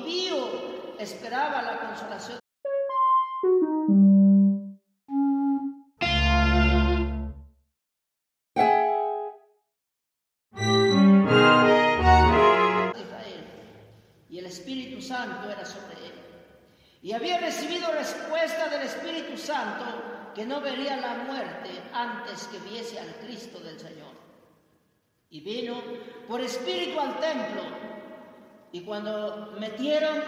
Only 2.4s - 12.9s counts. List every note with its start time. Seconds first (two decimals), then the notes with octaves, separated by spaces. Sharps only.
2.65 C#5
2.89 C6
3.43 F#4
3.62 D#4
3.88 G3
5.10 C#4
6.02 C#2 A3 F4
8.56 G#4 E5 F#5 G5
10.56 A2 G4 B6
10.92 G3 C#4
11.28 B2 D#3 G#4 C5 F6
11.62 G#4 A#4 D#5
12.00 D#2 F#4 F#5 A#5
12.30 F#3 F4 G#4 A#4 E5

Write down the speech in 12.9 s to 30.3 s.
de Israel, y el Espíritu Santo era sobre él. Y había recibido respuesta del Espíritu Santo que no vería la muerte antes que viese al Cristo del Señor. Y vino por espíritu al templo y cuando metieron